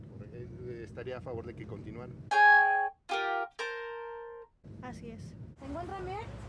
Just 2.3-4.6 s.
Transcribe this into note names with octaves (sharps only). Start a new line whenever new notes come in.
G#4 C#5 G5 G#5
F4 G4 A#4
A#4 C5 A5